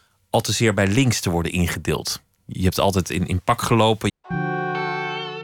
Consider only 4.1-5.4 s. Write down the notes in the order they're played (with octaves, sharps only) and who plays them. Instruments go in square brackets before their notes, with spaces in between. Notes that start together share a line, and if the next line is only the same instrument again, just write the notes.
[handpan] D3 F3 [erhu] F#4 [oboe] G5
[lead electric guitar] A4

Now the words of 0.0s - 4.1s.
al te zeer bij links te worden ingedeeld. Je hebt altijd in, in pak gelopen.